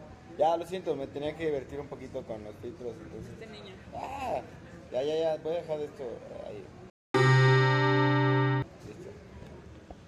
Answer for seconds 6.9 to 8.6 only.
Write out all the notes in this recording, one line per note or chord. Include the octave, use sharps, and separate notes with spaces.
C3
D4